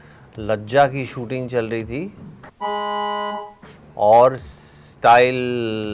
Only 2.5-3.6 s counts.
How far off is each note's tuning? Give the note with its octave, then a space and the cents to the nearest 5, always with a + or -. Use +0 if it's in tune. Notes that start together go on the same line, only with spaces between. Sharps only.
G#3 +0 B5 -5